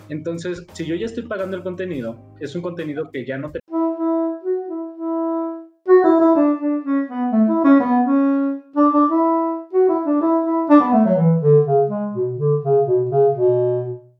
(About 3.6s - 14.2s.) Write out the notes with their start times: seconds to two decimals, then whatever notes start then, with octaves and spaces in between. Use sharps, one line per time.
3.71 E4
3.95 E4
4.43 F#4
4.68 E4
4.91 E4
5.88 F#4
6.04 E4
6.20 E4
6.36 D4
6.60 D4
6.84 C#4
7.08 B3
7.32 A3
7.48 E4
7.64 C#4
7.80 B3
8.04 C#4
8.76 D4
8.93 D4
9.09 E4
9.73 F#4
9.89 E4
10.06 D4
10.21 E4
10.45 E4
10.70 D4
10.81 B3
10.93 A3
11.06 F#3
11.17 E3
11.41 D3
11.65 C#3
11.89 G#3
12.13 B2
12.38 D3
12.62 C#3
12.85 B2
13.09 C#3
13.34 B2